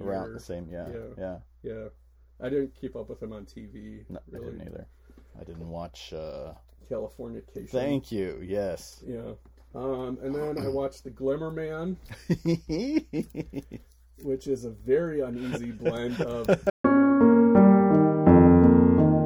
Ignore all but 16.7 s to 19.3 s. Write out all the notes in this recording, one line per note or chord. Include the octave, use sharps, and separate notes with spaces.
C#4
A#3
G3
D#3
F2
A#3
D#3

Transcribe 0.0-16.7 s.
year Around the same, yeah, Yeah. yeah. yeah I didn't keep up with him on TV No, I really didn't either. I didn't watch. uh Californication Thank you. Yes. yeah um and then I watched The Glimmer Man which is a very uneasy blend of